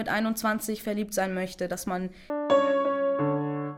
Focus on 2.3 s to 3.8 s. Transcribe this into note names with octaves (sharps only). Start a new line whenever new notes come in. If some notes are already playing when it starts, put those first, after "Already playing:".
Already playing: D4
C#4 C#5
C#4
D3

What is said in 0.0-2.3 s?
mit 21 verliebt sein möchte, dass man